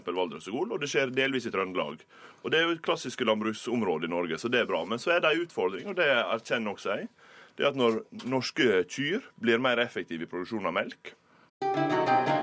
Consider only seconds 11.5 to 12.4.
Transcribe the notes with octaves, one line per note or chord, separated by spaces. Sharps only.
G4
D3 E4
B2 F#3 D#4 F#4 A4
B2 F#3 C4 G4 G5
F#3 A3 A#3 D4 D#4 F4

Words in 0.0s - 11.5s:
Valdres og Gol, og det skjer delvis i Trøndelag. Og Det er jo et klassiske landbruksområde i Norge, så det er bra. Men så er det en utfordring, og det erkjenner også jeg. Det er at når norske kyr blir mer effektive i produksjon av melk,